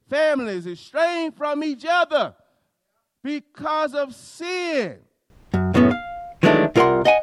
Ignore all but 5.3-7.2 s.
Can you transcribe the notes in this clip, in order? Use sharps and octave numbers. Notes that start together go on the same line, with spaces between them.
F#2
F#2 A2 C#3 B3 C#4
F5
D#3 E3 F#3 G#3 A3 D4
C2 F4 A#4 D#5 F#5 C6
D#5 F#5 G#5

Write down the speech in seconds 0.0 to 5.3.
Families estranged from each other because of sin.